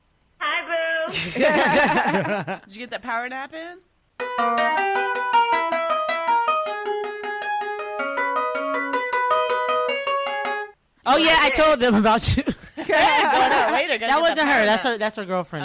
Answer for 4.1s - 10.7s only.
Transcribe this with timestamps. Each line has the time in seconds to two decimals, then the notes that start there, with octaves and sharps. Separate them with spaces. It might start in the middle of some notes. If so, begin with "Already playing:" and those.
4.20 B4
4.38 A#3
4.58 D#4
4.77 G4
4.95 B4
5.15 B4
5.33 A#4
5.52 E4
5.72 E4
5.90 D#5
6.09 E4
6.28 A#4
6.48 D#5
6.66 G#4
6.86 G#4
7.04 G#4
7.23 G#4
7.42 G#5
7.61 G#4
7.79 D#5
7.99 C#4
8.17 B4
8.36 D#5
8.55 C#4
8.74 B4
8.93 B4
9.13 B4
9.30 D#5
9.49 B4
9.68 D#5
9.88 C#5
10.07 C#5
10.26 G#4
10.45 G#4